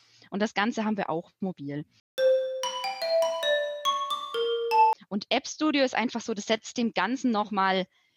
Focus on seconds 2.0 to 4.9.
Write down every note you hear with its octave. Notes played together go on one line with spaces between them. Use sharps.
C5
B5
G5
E5
B5
D5
C#6
D6
A#4
A5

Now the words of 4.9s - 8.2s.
Und App Studio ist einfach so, das setzt dem Ganzen nochmal